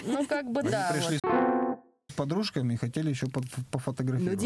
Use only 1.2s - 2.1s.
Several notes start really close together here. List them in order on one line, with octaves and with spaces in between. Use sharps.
F#4 A4 F4 B3 C4